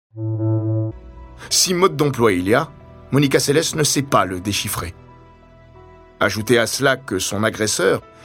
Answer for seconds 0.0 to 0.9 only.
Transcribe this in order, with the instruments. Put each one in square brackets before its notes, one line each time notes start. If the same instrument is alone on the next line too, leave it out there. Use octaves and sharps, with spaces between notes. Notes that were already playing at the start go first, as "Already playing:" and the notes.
[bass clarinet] A2
A2
A2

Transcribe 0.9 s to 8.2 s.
Si mode d'emploi il y a, Monica Seles ne sait pas le déchiffrer. Ajoutez à cela que son agresseur